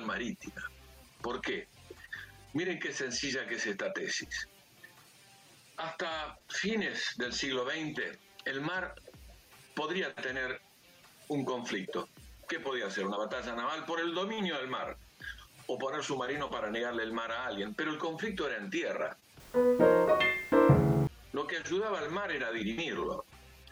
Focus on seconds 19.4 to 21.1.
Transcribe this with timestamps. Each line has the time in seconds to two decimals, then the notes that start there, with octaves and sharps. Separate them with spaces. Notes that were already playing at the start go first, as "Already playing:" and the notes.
19.54 B3 B4
19.79 F3 D#4 A#4 C5 C#5
20.08 F#4 D#5 C#6
20.20 A6 C7 E7 G7
20.52 D4 E4 A#4 C5 D5
20.69 D2 C#3 E3